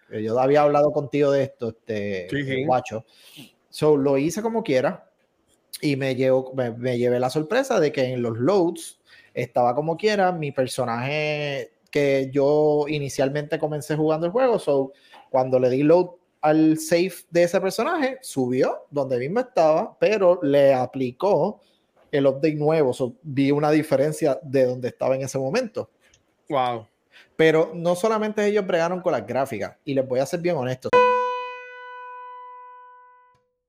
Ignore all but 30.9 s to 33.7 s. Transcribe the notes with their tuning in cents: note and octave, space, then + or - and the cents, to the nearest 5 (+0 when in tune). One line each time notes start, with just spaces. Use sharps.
B4 +10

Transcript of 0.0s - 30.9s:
Eh, Yo había hablado contigo de esto, este Sí, sí. guacho. So, lo hice como quiera y me, llevo, me, me llevé la sorpresa de que en los loads estaba como quiera mi personaje que yo inicialmente comencé jugando el juego. So, cuando le di load al save de ese personaje, subió donde mismo estaba, pero le aplicó el update nuevo. So, vi una diferencia de donde estaba en ese momento. Wow. Pero no solamente ellos bregaron con las gráficas, y les voy a ser bien honesto,